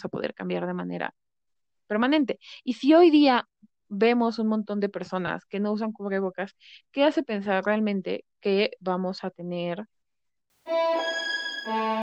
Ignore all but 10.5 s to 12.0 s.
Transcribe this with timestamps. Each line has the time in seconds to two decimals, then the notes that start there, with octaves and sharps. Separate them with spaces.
10.69 E4
11.00 G#6
11.67 A3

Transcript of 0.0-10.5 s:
a poder cambiar de manera permanente. Y si hoy día vemos un montón de personas que no usan cubrebocas, ¿qué hace pensar realmente que vamos a tener